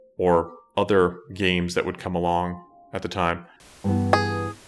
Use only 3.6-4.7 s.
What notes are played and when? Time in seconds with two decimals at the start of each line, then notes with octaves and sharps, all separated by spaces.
3.84 G2 E3 B3
4.13 G#4